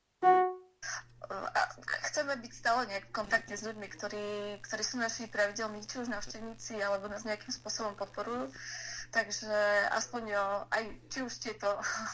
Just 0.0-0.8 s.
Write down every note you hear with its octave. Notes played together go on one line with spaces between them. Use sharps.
F#4